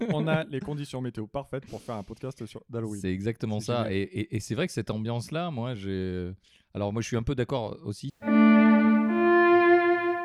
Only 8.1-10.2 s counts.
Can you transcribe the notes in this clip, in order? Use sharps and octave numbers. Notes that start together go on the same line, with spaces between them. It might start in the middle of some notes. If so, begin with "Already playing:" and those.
A3 D4
F4